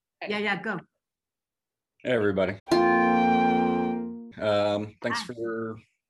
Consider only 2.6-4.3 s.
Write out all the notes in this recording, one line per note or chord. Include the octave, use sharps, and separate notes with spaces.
F2 A#3 F4 G5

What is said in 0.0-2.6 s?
Yeah, yeah, go. Hey, everybody.